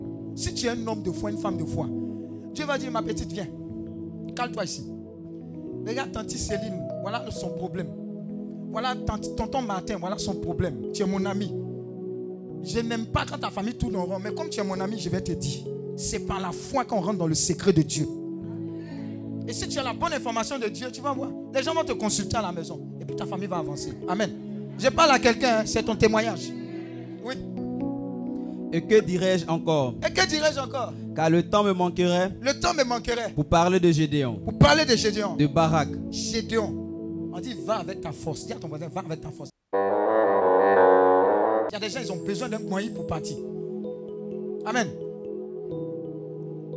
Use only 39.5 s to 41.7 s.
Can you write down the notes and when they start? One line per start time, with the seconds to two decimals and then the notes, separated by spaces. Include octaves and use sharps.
39.73 G2
39.90 G#2
40.07 A2
40.24 G2
40.41 F#2
40.59 G2
40.76 F#2
41.22 G2
41.28 G#2
41.44 A2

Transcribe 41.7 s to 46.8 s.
Il y a des gens, ils ont besoin d'un moyen pour partir. Amen.